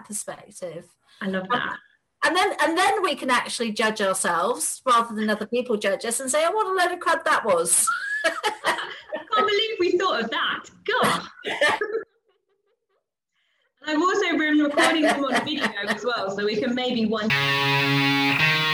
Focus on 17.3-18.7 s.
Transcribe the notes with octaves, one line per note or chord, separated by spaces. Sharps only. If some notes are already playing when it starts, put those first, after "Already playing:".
Already playing: C#3
D#3